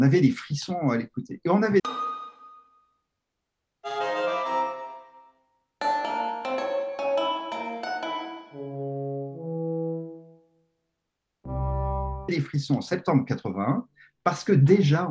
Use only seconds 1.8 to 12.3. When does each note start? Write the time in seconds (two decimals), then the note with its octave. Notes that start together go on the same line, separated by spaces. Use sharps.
1.85 D#6
3.85 G#4 F5
4.00 D#4 C5
4.15 C5 F5
4.27 E4 D6
4.45 C4 A#5
5.81 D4
6.05 A#3
6.45 C4
6.58 C#5
6.99 C#4
7.17 E4
7.52 A#3
7.83 F#5
8.03 E4
8.53 C#3
9.33 E3
11.45 C2 G3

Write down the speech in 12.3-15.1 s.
des frissons en septembre 81 parce que déjà